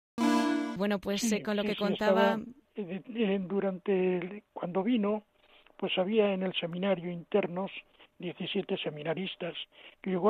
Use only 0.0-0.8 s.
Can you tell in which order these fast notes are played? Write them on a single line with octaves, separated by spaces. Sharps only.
A#3 E4 D4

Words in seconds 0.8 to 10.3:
bueno, pues eh, con lo que contaba... durante, cuando vino, pues había en el seminario internos 17 seminaristas, llegó